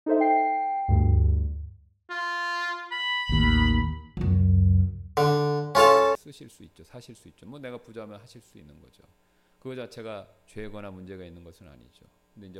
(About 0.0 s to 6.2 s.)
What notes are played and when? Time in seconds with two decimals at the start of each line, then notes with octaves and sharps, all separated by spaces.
0.06 D#4 A4 C5 E5
0.20 G5 C7
0.88 D2 G2
2.10 F4
2.92 B5
3.29 A1 D#2
4.17 C#2 F#2
5.17 D3
5.75 C#4 F4 A4 F5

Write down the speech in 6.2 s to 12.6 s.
쓰실 수 있죠. 사실 수 있죠. 뭐 내가 부자면 하실 수 있는 거죠. 그거 자체가 죄거나 문제가 있는 것은 아니죠. 근데 이제